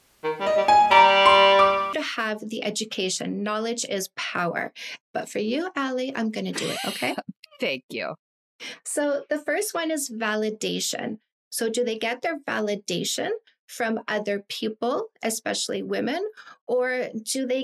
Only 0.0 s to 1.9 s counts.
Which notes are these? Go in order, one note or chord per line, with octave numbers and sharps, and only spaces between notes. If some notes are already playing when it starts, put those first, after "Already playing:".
D#3
G3
D#5
G3
G#5
G3 A#5
C6
D6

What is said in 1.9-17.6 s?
to have the education. Knowledge is power. But for you, Ali, I'm going to do it. Okay. Thank you. So the first one is validation. So, do they get their validation from other people, especially women, or do they